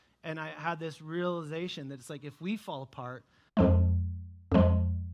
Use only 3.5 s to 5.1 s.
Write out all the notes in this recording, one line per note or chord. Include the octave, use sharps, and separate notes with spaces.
F2 F3 G#3
F2 F3 G#3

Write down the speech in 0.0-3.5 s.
and I had this realization that it's like if we fall apart,